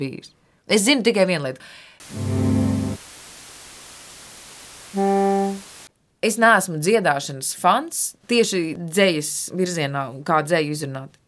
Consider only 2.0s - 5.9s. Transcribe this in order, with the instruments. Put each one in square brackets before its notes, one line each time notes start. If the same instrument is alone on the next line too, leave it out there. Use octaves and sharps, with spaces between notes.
[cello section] D2 G2 C3
[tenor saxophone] G3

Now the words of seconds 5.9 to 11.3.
Es neesmu dziedāšanas fans tieši dzējas virzienā, kā dzēju izrunāt.